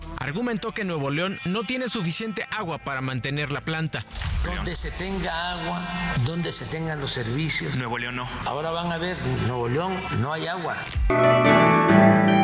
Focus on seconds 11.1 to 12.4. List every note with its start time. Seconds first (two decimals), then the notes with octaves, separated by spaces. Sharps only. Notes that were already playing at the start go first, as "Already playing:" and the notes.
Already playing: B2 A3 D4
11.19 D5 E5
11.44 E3 A3 D4 D5
11.88 A2 E3 G3
12.28 G5